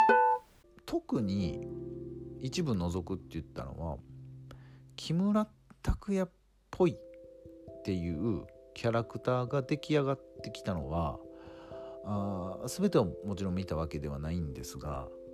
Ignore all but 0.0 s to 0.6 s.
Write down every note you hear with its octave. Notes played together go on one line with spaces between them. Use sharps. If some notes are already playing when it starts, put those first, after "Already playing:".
Already playing: A5
B4